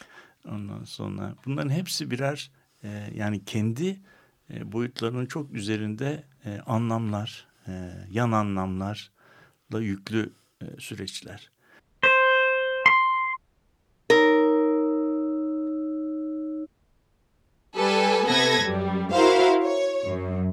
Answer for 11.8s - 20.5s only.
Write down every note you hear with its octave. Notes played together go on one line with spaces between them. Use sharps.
C5
C6
D#4 A#4 C#5 E6
G3 A4 B4 G#5
C3 B3 A4 B4 G#6 A#6
F#2 G3
E4 F#4 A#4 C5 F5
C#5
F#2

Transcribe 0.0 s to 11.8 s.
Ondan sonra bunların hepsi birer e, yani kendi e, boyutlarının çok üzerinde e, anlamlar, e, yan anlamlarla yüklü e, süreçler.